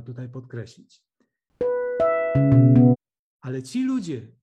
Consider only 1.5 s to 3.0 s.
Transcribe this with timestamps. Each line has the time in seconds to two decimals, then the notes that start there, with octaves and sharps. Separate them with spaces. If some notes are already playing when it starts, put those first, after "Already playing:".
1.61 B4
2.00 E5
2.35 C#3
2.52 B2
2.76 B3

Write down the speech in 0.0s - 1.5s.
tutaj podkreślić.